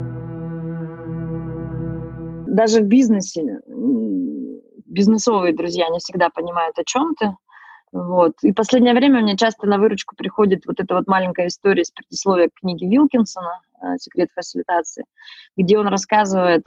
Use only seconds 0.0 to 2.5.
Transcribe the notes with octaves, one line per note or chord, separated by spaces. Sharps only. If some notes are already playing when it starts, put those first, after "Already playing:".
Already playing: C2 B2 E3
C2 B2